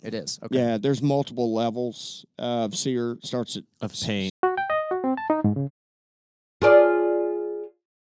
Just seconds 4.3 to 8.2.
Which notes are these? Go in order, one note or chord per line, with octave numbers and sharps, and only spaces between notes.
F#4
G5
D#5
F#4
C4
A5
D#4
G#2
C#3
F4 G#4 D5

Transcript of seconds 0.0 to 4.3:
it is okay. Yeah, there's multiple levels of SERE. Starts at Of pain.